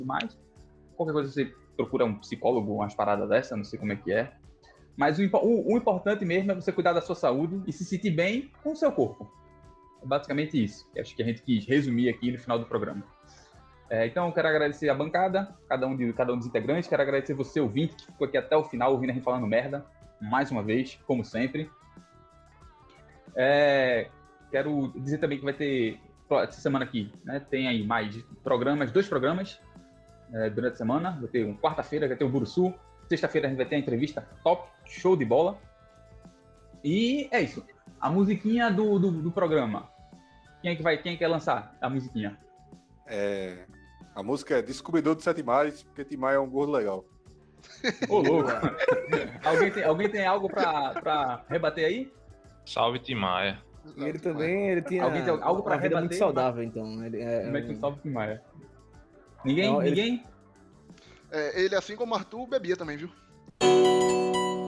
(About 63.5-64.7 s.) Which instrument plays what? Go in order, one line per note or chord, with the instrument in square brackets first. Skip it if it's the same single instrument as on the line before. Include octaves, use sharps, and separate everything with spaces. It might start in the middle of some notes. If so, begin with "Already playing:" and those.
[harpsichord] D3 F#3 B3 A5
B5
B5
A5
B5